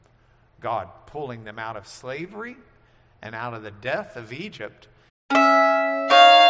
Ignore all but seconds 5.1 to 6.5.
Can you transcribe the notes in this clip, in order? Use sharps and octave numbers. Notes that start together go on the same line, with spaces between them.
C#4 E5
D#4 C#5 F5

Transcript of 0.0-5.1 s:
God pulling them out of slavery and out of the death of Egypt